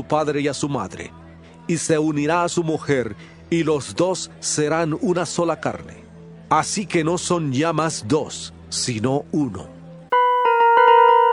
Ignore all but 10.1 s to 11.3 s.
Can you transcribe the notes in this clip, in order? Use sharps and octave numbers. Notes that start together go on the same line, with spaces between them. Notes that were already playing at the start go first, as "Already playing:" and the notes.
B4 B5
A#4 A#5
A#4 A#5
B4 B5
A#4 A#5
B4 B5
A#4 A#5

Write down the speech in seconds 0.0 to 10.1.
padre y a su madre, y se unirá a su mujer, y los dos serán una sola carne. Así que no son ya más dos, sino uno.